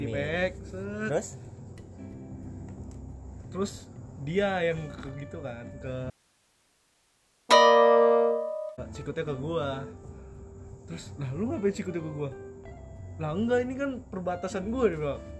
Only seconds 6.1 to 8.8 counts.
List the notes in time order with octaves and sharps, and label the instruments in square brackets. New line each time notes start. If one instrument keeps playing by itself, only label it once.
[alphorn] A#3 [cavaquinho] D5 D#5 B5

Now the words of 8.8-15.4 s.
sikutnya ke gua. Terus lah lu ngapain sikutnya ke gua? Lah enggak ini kan perbatasan gua dia bilang.